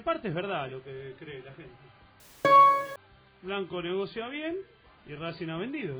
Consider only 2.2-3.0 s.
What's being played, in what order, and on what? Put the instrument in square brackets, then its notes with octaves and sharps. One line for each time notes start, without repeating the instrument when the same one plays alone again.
[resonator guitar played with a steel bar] C#5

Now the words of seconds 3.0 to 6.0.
Blanco negocia bien y Racing ha vendido.